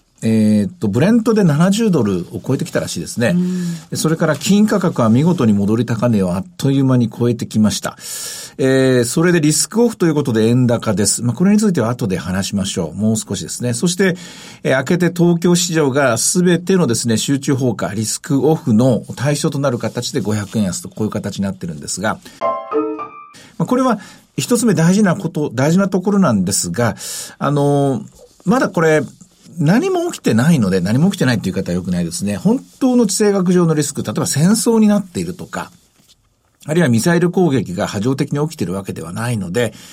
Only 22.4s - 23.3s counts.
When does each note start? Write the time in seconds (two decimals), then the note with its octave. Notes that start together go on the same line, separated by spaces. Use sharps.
22.41 C#5 D5 E5 G5 C6
22.71 D#4 A4 D#6
22.99 D6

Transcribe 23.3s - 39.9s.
まあ、これは一つ目大事なこと、大事なところなんですが、あのー、まだこれ、何も起きてないので、何も起きてないという方は良くないですね。本当の地政学上のリスク、例えば戦争になっているとか、あるいはミサイル攻撃が波状的に起きているわけではないので、